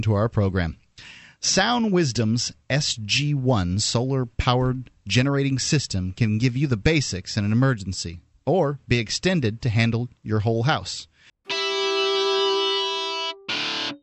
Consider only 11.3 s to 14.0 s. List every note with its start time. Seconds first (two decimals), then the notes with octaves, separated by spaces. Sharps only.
11.50 E4 G4 E5
13.49 A2 D3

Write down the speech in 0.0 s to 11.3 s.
to our program. Sound Wisdom's SG1 solar powered generating system can give you the basics in an emergency or be extended to handle your whole house.